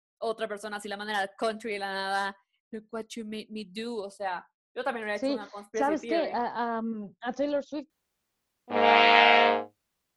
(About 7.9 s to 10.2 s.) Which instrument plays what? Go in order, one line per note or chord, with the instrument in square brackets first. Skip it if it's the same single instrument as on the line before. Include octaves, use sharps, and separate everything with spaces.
[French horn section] G#2 A#3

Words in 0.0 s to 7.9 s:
otra persona así la manera country de la nada, look what you made me do, o sea, yo también hubiera hecho una conspiración. ¿Sabes qué? A, a, Taylor Swift